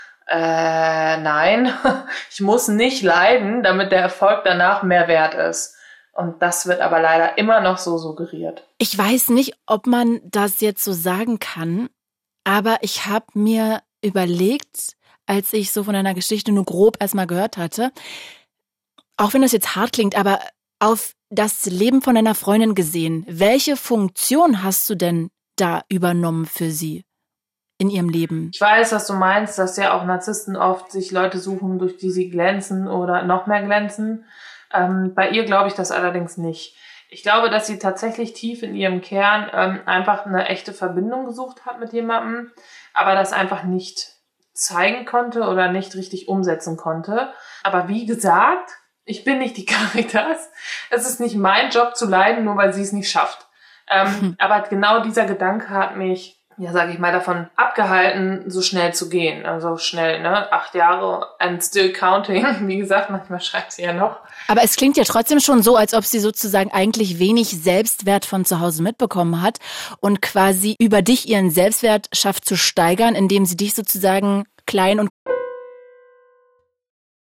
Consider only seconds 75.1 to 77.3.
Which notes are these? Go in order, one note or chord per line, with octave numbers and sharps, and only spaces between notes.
B4 C5